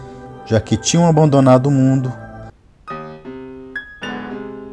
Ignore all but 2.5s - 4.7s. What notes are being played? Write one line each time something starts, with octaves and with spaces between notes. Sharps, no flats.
D#2 D#6
C3
G#6
D1 G#2 D3 B3 A6 F7
C3 G#3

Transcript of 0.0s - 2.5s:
já que tinham abandonado o mundo,